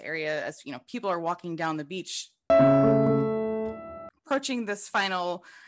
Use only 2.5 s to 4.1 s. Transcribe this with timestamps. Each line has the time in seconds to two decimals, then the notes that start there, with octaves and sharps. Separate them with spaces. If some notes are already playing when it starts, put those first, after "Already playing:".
Already playing: C#4 E5
2.59 C#3
2.83 A3
3.06 A3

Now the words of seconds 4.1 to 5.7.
approaching this final